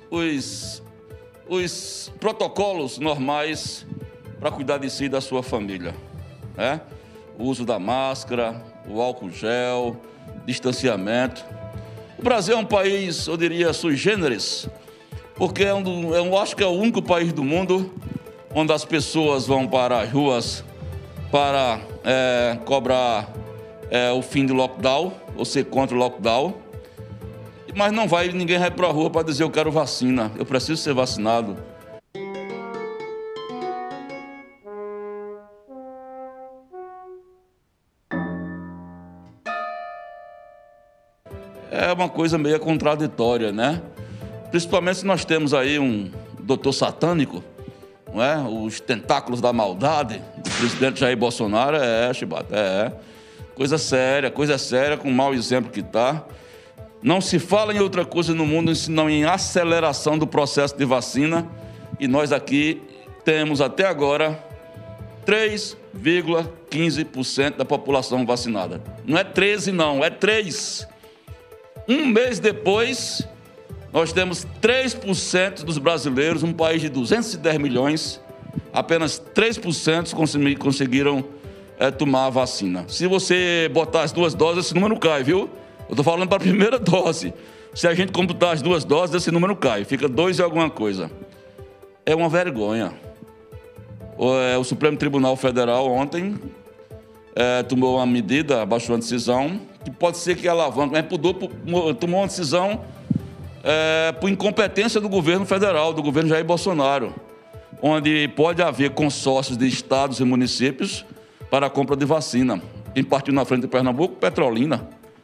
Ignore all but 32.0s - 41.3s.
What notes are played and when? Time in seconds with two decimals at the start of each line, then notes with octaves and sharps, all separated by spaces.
32.15 G3
32.34 C#5
32.50 A#3
32.74 A4
33.00 A4
33.36 C6
33.49 B3
33.61 F#4
33.91 C#4
34.09 C#5
34.64 G#3
35.69 C4
36.72 F#4
38.11 F2 D#4 C#5 A6
39.46 D5 D#5 F5 D#6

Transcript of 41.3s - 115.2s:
É uma coisa meio contraditória, né? Principalmente se nós temos aí um doutor satânico, não é? Os tentáculos da maldade do presidente Jair Bolsonaro, é, Chibata, é. Coisa séria, coisa séria, com o mau exemplo que está. Não se fala em outra coisa no mundo senão em aceleração do processo de vacina. E nós aqui temos até agora 3,15% da população vacinada. Não é 13, não, é 3. Um mês depois, nós temos 3% dos brasileiros, um país de 210 milhões, apenas 3% conseguiram é, tomar a vacina. Se você botar as duas doses, esse número cai, viu? Eu estou falando para a primeira dose. Se a gente computar as duas doses, esse número cai, fica dois e alguma coisa. É uma vergonha. É, o Supremo Tribunal Federal ontem é, tomou uma medida, abaixou uma decisão, que pode ser que alavanque, mas pudou, tomou uma decisão é, por incompetência do governo federal, do governo Jair Bolsonaro, onde pode haver consórcios de estados e municípios para a compra de vacina. Quem partiu na frente de Pernambuco? Petrolina.